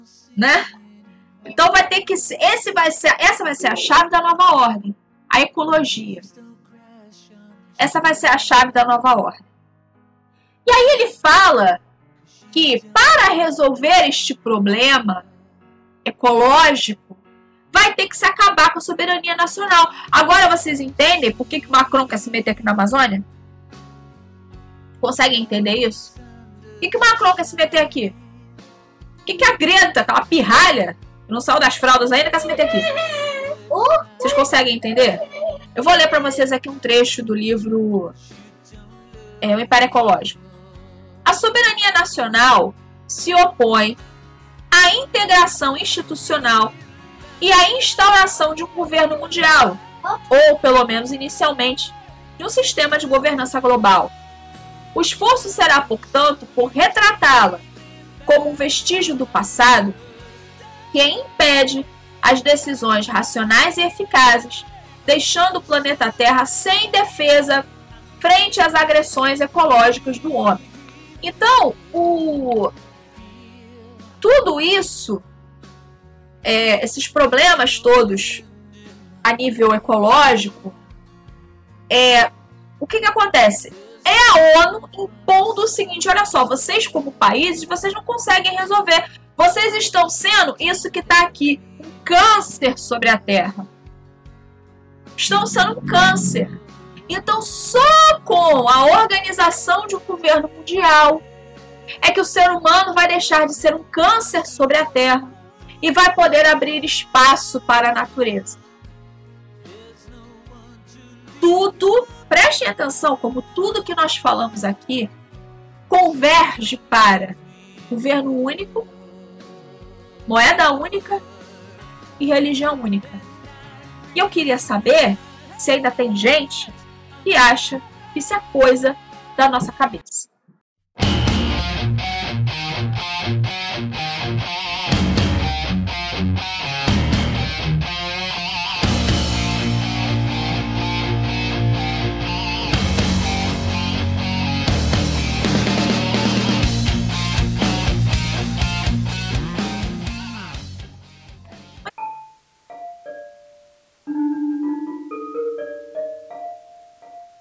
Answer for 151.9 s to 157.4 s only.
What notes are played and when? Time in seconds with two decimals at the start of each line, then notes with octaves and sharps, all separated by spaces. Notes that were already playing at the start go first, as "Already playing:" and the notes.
151.98 A5
152.70 F5
153.06 D5
154.07 D4
154.15 D#4
154.32 D4
154.50 D4
154.63 F4
154.68 D#4
154.87 F4
155.11 A4
155.34 A#4
155.58 D5
155.95 D#5
156.31 F5
157.02 F5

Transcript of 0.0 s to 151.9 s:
né? Então vai ter que esse vai ser essa vai ser a chave da nova ordem a ecologia. Essa vai ser a chave da nova ordem. E aí ele fala que para resolver este problema ecológico, vai ter que se acabar com a soberania nacional. Agora vocês entendem por que, que Macron quer se meter aqui na Amazônia? Conseguem entender isso? Por que, que Macron quer se meter aqui? Por que, que a Greta, aquela pirralha, não saiu das fraldas ainda, quer se meter aqui? Vocês conseguem entender? Eu vou ler para vocês aqui um trecho do livro é, O Império Ecológico. A soberania nacional se opõe à integração institucional e à instauração de um governo mundial, ou pelo menos inicialmente, de um sistema de governança global. O esforço será, portanto, por retratá-la como um vestígio do passado que impede as decisões racionais e eficazes, deixando o planeta Terra sem defesa frente às agressões ecológicas do homem. Então, o... tudo isso, é, esses problemas todos a nível ecológico, é, o que, que acontece? É a ONU impondo o seguinte: olha só, vocês, como países, vocês não conseguem resolver. Vocês estão sendo isso que está aqui, câncer sobre a Terra. Estão sendo um câncer. Então, só com a organização de um governo mundial é que o ser humano vai deixar de ser um câncer sobre a Terra e vai poder abrir espaço para a natureza. Tudo, prestem atenção, como tudo que nós falamos aqui converge para governo único, moeda única e religião única. E eu queria saber se ainda tem gente que acha que isso é coisa da nossa cabeça.